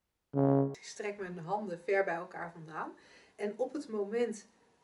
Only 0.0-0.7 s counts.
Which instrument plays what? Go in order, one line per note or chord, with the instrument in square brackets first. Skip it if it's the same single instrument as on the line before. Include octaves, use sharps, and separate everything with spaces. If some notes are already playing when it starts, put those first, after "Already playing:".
[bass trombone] C#3